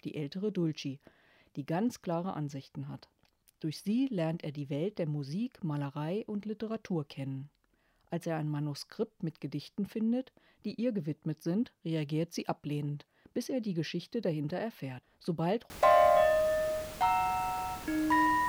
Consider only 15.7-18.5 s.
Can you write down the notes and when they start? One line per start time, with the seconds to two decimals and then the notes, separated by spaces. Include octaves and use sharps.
15.83 D5 D#5 F5 G5 C6
16.17 D#5
17.01 F#5 A#5 E6
17.88 D#4
18.10 B5 A#6